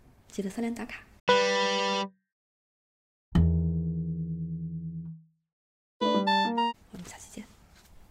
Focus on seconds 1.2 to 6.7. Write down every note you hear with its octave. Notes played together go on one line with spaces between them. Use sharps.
G3 B4
E2 D#3
A3 D4 B4
G3
A5
A#3
A#5